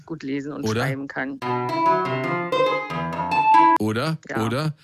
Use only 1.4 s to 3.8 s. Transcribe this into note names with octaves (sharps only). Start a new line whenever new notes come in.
B2
E4
F#3
C3
F3
C5
G#4
E2
F2
A5
E4